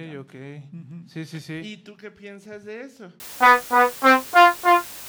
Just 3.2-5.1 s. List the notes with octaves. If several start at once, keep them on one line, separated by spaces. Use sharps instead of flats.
B3
B3
C4
F4
F4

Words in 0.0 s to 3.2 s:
ok. Sí, sí, sí. ¿Y tú qué piensas de eso?